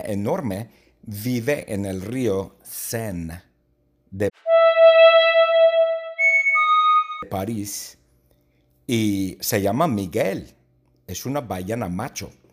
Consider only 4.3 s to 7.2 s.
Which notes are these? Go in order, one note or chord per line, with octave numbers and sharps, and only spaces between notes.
E5
C#7
D#6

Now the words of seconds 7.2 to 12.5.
París y se llama Miguel. Es una ballena macho,